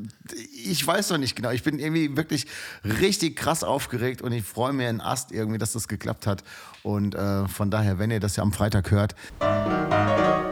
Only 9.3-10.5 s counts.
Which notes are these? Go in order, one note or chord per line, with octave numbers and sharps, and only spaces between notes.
G#2 D5 E5
D#3 F#3
G#2 D#5 F5
C#5 D#5
D#3 F#3 D5
C#5 D#5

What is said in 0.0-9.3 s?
ich weiß noch nicht genau. Ich bin irgendwie wirklich richtig krass aufgeregt und ich freue mir einen Ast irgendwie, dass das geklappt hat. Und äh, von daher, wenn ihr das ja am Freitag hört,